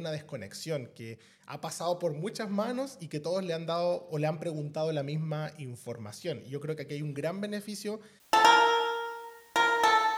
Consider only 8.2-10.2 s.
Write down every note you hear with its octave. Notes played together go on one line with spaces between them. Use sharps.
A4
A#4
A#4
A4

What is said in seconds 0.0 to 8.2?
una desconexión, que ha pasado por muchas manos y que todos le han dado o le han preguntado la misma información. Y yo creo que aquí hay un gran beneficio